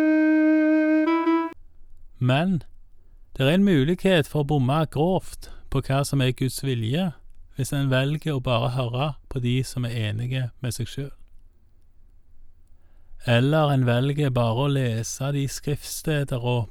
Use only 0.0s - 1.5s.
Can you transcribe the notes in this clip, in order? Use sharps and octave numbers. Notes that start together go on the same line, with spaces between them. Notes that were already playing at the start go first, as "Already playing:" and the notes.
Already playing: D#4
E4
E4